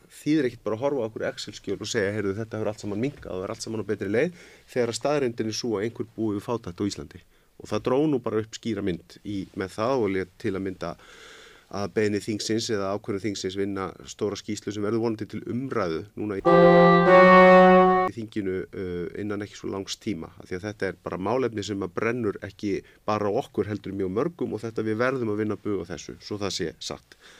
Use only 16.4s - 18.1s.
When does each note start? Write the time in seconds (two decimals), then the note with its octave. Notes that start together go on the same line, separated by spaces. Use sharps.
16.46 F3 G4
17.06 F#3 F#4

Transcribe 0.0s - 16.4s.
þýðir ekkit bara að horfa okkur Excel-skjól og segja, heyrðu þetta hefur allt saman mingað og er allt saman á betri leið þegar að staðrindin er svo að einhver búi við fátækt á Íslandi. Og það dró nú bara upp skýra mynd í, með það og létt til að mynda að beini þingsins eða ákveðinu þingsins vinna stóra skýslu sem verður vonandi til umræðu núna